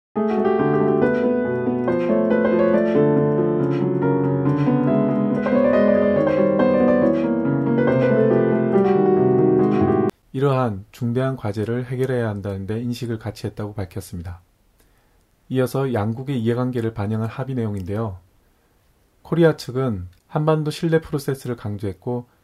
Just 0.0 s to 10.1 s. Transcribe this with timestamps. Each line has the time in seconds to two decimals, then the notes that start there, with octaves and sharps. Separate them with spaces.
0.16 A3 G#4
0.30 F#4
0.37 A3
0.45 G4
0.59 D3 G4
0.74 G4
0.80 A3
0.88 G4
1.01 B3 B4
1.23 B3
1.45 B2
1.66 B3
1.88 F3 C5
2.09 A3 C#5
2.30 A3 B4
2.45 C5
2.52 F3
2.59 C#5
2.73 A3 D5
2.95 D3 A4
3.16 D3
3.38 F3
3.59 C#3
3.80 F#3
4.02 C#3 A#4
4.24 C#3
4.45 D3
4.67 B3
4.87 G#3 E5
5.09 G#3
5.30 B3
5.36 B4
5.46 C5
5.52 B3 C#5
5.64 D5
5.73 G#3 D#5
5.88 D5
5.95 G#3
6.02 D5
6.16 D#3 C#5
6.27 C5
6.36 G3 C#5
6.59 B3 C5
6.73 D5
6.80 B3
6.88 D5
7.02 E3 C#5
7.24 A#3
7.45 C#3
7.66 A#3
7.78 B4
7.87 C3 C5
8.02 B4
8.09 A3
8.17 A4
8.30 F3 G4
8.52 A3
8.73 G3 G4
8.84 F#4
8.95 D#3
9.06 F#4
9.16 C3
9.38 D#3
9.59 G#3 F#4
9.74 F#4
9.81 A2
9.88 G4